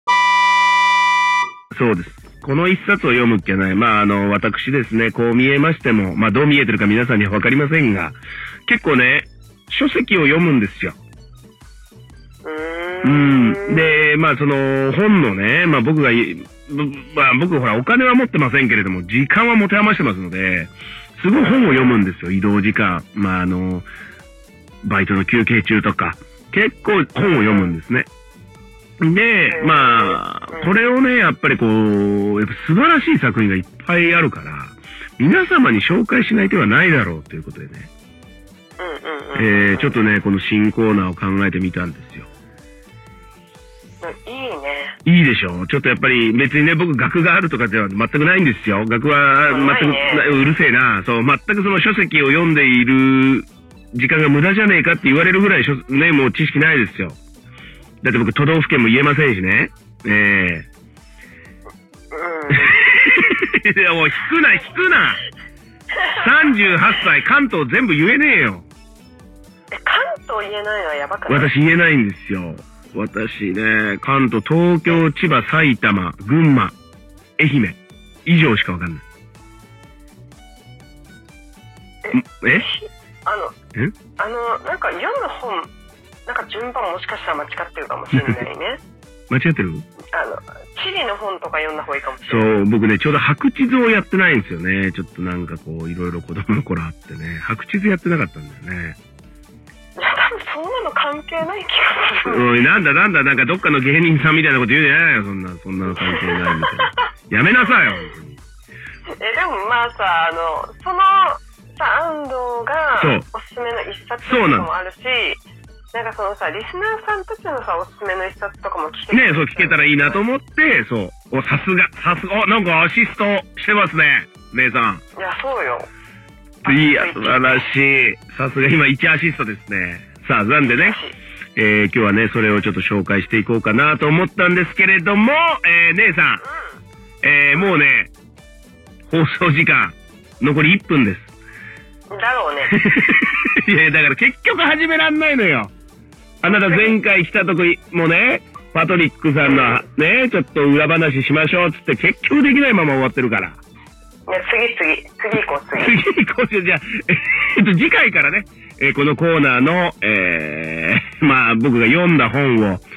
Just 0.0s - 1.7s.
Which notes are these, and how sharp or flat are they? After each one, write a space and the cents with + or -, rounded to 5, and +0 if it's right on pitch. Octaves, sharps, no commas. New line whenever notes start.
B5 +0 D6 +10